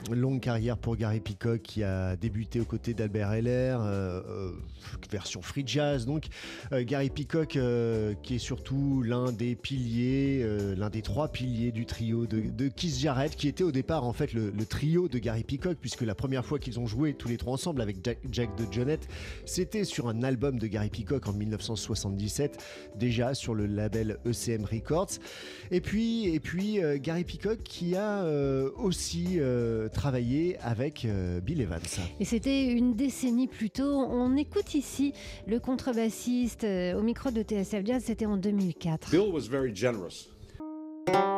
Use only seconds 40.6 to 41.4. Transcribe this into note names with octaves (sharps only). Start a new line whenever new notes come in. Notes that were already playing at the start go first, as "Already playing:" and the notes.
Already playing: D#4
F#3
G3